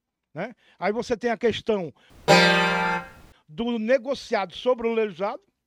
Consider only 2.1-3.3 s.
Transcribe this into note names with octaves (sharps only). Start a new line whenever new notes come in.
F3 G3 A#3